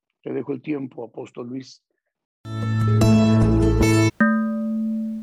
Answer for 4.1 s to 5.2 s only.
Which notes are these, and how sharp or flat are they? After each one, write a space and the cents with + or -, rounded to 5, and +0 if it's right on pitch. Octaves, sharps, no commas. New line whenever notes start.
A3 +0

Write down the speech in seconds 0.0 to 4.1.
Te dejo el tiempo, apóstol Luis.